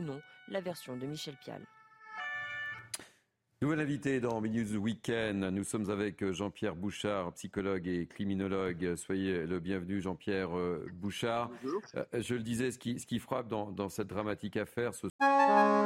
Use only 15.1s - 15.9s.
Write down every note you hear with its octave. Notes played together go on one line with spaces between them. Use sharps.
C#4 G#5
A5
G#3
G#5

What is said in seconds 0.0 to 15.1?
non la version de Michel Pial. Nouvel invité dans Minutes Weekend. Nous sommes avec euh, Jean-Pierre Bouchard, psychologue et criminologue. Soyez le bienvenu, Jean-Pierre euh, Bouchard. Euh, je le disais, ce qui, ce qui frappe dans, dans, cette dramatique affaire, ce